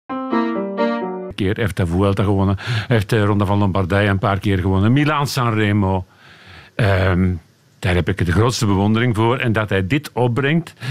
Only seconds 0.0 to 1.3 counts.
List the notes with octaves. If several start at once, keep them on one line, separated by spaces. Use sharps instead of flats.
C4
A#3 E4
G3
A#3 D4
F#3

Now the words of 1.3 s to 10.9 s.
keer, hij heeft de Vuelta gewonnen, hij heeft de Ronde van Lombardije een paar keer gewonnen, Milaan Sanremo. Um, daar heb ik de grootste bewondering voor. En dat hij dit opbrengt